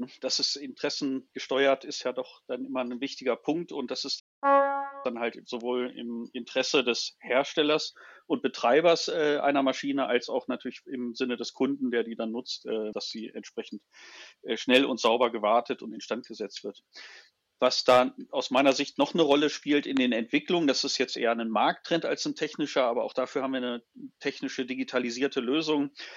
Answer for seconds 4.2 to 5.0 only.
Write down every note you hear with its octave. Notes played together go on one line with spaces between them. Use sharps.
C#4